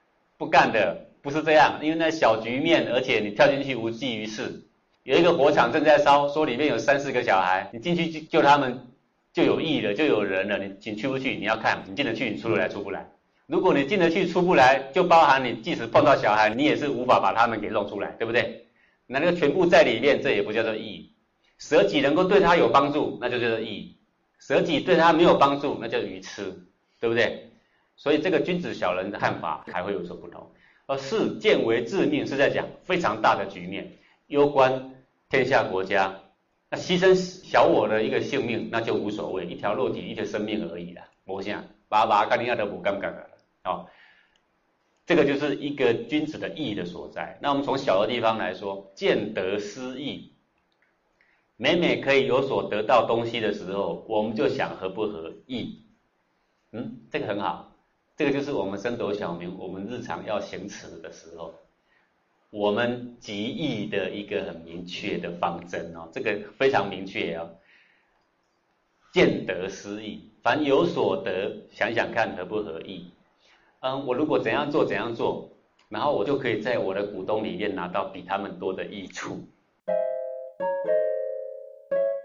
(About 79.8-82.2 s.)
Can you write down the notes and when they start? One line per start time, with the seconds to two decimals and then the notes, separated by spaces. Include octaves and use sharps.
79.88 C5 D#5 E5 G#5
80.60 C#5 A#5
80.84 A4 C5 C#5 D#5
81.91 C#5 E5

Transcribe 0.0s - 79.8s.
不干的，不是这样。因为那小局面，而且你跳进去无济于事。有一个火场正在烧，说里面有三四个小孩，你进去救救他们就有意义了，就有人了。你进去不去？你要看你进得去，你出得来出不来。如果你进得去出不来，就包含你即使碰到小孩，你也是无法把他们给弄出来，对不对？那那个全部在里面，这也不叫做义。舍己能够对他有帮助，那就叫做义；舍己对他没有帮助，那叫愚痴，对不对？所以这个君子小人的看法还会有所不同。而事见为致命，是在讲非常大的局面，攸关天下国家，那牺牲小我的一个性命，那就无所谓，一条肉体，一条生命而已啦，我想爸爸干你亚都不尴尬的。好，这个就是一个君子的义的所在。那我们从小的地方来说，见得失义，每每可以有所得到东西的时候，我们就想合不合义。嗯，这个很好，这个就是我们升斗小明，我们日常要行持的时候，我们极义的一个很明确的方针哦，这个非常明确哦。见得失义，凡有所得，想想看合不合义。嗯，我如果怎样做怎样做，然后我就可以在我的股东里面拿到比他们多的益处，